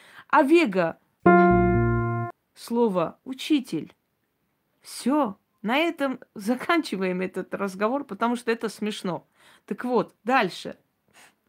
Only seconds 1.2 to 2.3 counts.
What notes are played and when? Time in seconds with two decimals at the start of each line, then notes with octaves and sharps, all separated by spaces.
1.25 F#3 F4
1.50 A#1
1.75 A#2